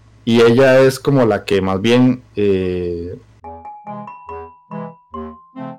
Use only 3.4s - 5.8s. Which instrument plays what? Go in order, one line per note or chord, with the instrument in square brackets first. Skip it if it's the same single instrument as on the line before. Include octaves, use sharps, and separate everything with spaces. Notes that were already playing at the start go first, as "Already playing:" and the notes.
[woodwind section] E2 [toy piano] G#5
[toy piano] G#5
[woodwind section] C3 E3 G#3 [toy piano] G#5
[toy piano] B5
[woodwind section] E2 [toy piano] B5
[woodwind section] C3 E3 G#3 [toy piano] B5
[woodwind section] D#2 [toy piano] C6
[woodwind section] C#3 F3 A3 C4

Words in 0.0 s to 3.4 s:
Y ella es como la que más bien eh,